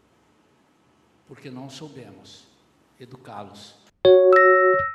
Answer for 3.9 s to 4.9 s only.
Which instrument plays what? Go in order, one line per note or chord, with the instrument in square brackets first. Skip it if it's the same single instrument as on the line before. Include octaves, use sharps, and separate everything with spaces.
[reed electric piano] F#4 [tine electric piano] C#5
[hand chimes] E6 A#6